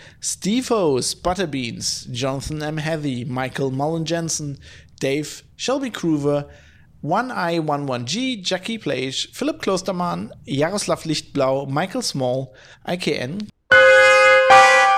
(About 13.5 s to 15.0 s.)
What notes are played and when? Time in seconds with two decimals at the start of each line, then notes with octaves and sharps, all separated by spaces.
13.72 G#4 C5 F#6
14.50 C#4 B4 G5 D6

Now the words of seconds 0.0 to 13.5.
Steve Hose, Butterbeans, Jonathan M. Heathy, Michael Mullen Jensen, Dave, Shelby Groover, One I 11G, Jackie Plage, Philipp Klostermann, Jaroslav Lichtblau, Michael Small, IKN,